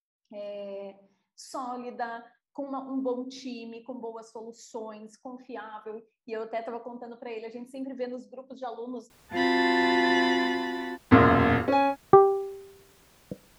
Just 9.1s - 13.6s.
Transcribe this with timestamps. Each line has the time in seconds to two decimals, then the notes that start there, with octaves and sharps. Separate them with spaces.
9.33 C4 F4 F#4 A5 B5 A6
11.11 E1 A#1 F#2 A#2
11.68 C#4 G#5
12.13 G4